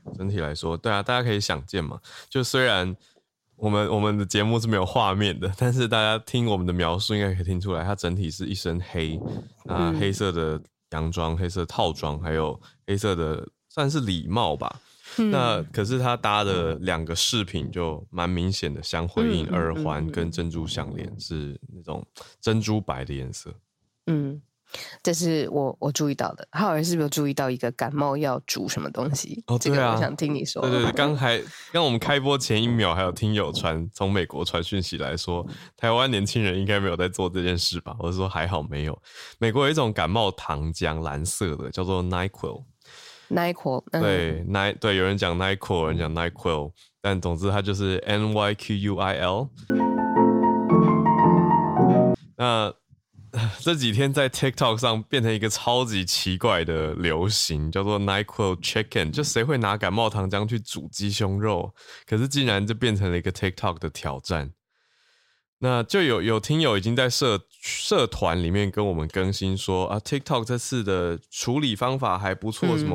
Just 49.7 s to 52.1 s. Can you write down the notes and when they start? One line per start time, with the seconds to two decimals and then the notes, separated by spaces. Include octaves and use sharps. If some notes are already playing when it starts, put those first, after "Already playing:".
Already playing: A#2 A3 C4 F#6
49.80 A#5
49.98 A5
50.16 A#2 A3 C4 A#5
50.43 A#5
50.69 F2 D#3 A3 C#6
50.88 C6
51.06 A#5
51.18 A#5
51.23 F2 D#3 A3 A5
51.37 A5
51.50 A#5
51.64 A5
51.76 F2 C3 F#3 A#3 C#4 F#5
51.94 D#5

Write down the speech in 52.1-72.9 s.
那 这几天在 TikTok 上变成一个超级奇怪的流行，叫做 NyQuil Chicken，就谁会拿感冒糖浆去煮鸡胸肉？可是竟然就变成了一个 TikTok 的挑战。那就有有听友已经在社社团里面跟我们更新说啊，TikTok 这次的处理方法还不错，什么？